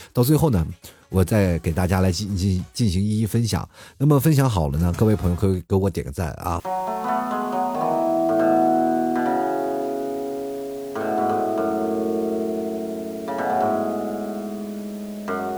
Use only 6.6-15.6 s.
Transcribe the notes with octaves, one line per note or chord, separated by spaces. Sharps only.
F#3
A3
A3 B3
G#3
F#3
D#3
E3
A2
B2
B2
C#3
A2
B2
G#2
A2
F#2
C#3
B2
A2
G#2
F#2